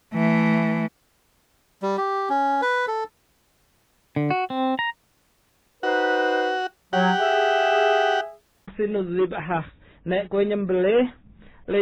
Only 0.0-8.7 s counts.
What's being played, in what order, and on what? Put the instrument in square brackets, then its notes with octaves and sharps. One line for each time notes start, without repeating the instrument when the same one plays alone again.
[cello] E3 A3
[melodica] G3
G4
C#4
B4
A4
[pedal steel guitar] D3
F#4
C4
A#5
[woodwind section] D#4 B4 C5 [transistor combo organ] F#4
[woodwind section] F#3 [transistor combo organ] G4 F#5
[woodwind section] G#4 E5